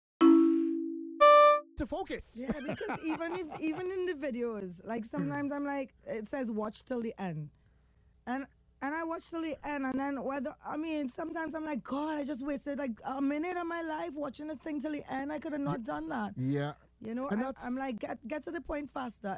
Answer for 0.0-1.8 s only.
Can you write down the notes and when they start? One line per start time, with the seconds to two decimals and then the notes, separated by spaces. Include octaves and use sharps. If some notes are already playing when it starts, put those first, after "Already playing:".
0.21 C#4 E4
1.21 D5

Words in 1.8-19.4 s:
to focus. Yeah, because even if even in the videos, like sometimes I'm like, it says watch till the end, and and I watched till the end, and then whether I mean sometimes I'm like, God, I just wasted like a minute of my life watching this thing till the end. I could have not done that. Yeah. You know, And I, that's- I'm like, get get to the point faster.